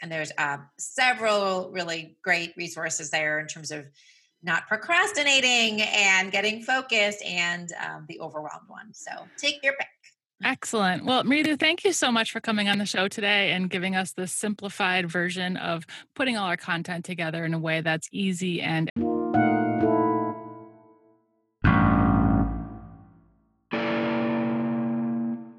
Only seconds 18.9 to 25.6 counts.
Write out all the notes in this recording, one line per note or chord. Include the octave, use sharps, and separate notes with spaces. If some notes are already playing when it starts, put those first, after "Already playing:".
A#3 D#4 F4
A#2 A3 A#3 D#4 F5 F#5
D#4 E4 A4
A1 G2
A#3 E4 A4 D5